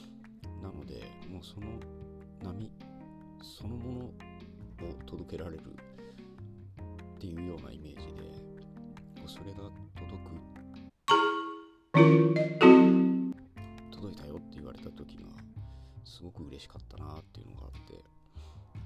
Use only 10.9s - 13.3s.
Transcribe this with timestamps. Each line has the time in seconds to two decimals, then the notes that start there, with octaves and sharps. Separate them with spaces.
11.08 E4 G#4 A#5 C#6
11.94 D#3 F3 C#4 E4 F4 A#4
12.36 D#5
12.61 F#3 C4 E4 F#4 G4 A4